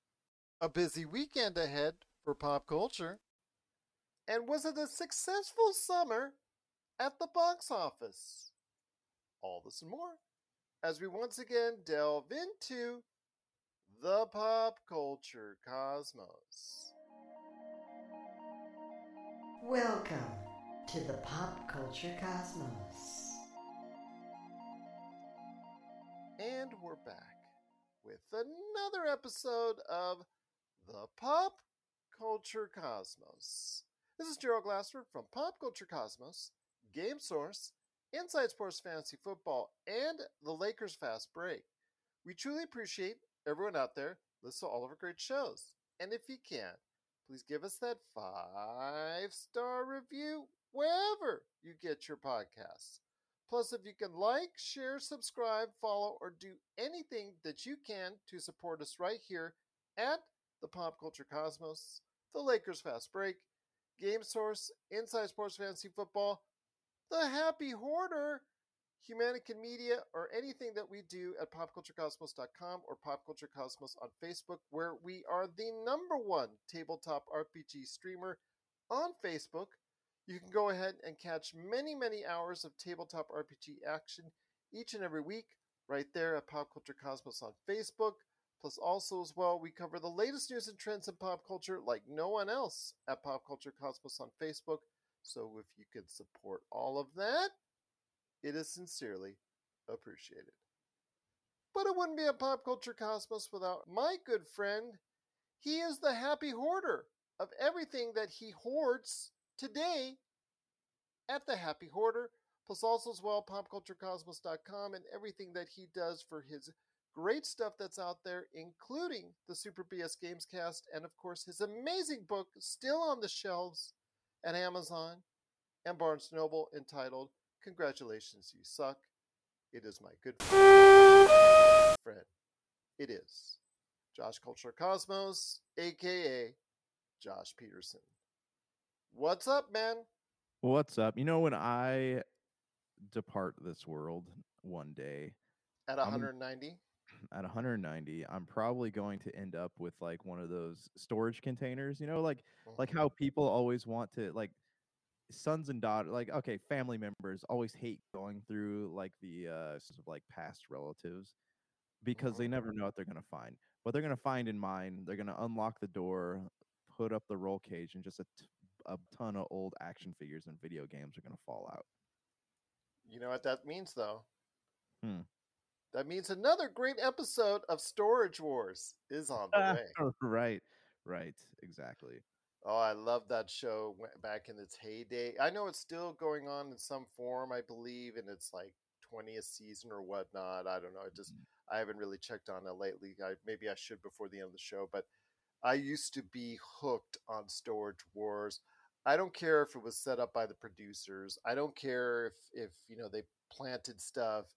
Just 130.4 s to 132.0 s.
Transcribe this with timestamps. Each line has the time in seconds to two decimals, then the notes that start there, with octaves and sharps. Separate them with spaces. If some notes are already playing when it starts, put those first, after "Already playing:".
130.54 G4
131.29 D#5